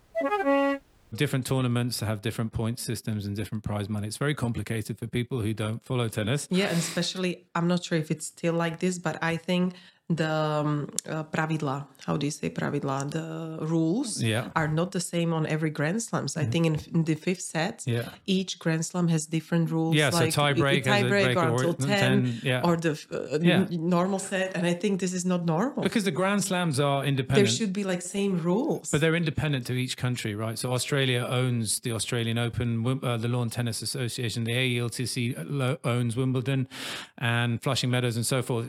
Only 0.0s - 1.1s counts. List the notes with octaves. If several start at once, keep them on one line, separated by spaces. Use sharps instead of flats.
E5
C#4
G#4
G4
C#4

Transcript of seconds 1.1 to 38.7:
different tournaments have different point systems and different prize money. It's very complicated for people who don't follow tennis. Yeah, and especially, I'm not sure if it's still like this, but I think the um, uh, pravidla, how do you say pravidla? The rules Yeah. Mm-hmm. are not the same on every Grand Slams. I think in, in the fifth set, Yeah. each Grand Slam has different rules. Yeah, so like tie break a break break or or until 10, 10, yeah. or the uh, Yeah. n- normal set. And I think this is not normal. Because the Grand Slams are independent. there should be like same rules. But they're independent to each country, right? So Australia owns the Australian Open, uh, the Lawn Tennis Association, the AELTC owns Wimbledon, and Flushing Meadows, and so forth.